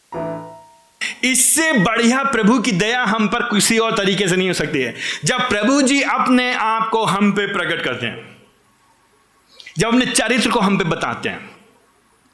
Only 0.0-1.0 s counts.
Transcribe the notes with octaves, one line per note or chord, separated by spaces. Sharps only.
A2 E3 A3 D4 A#5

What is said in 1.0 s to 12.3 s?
इससे बढ़िया प्रभु की दया हम पर किसी और तरीके से नहीं हो सकती है। जब प्रभु जी अपने आप को हम पे प्रकट करते हैं, जब अपने चरित्र को हम पे बताते हैं,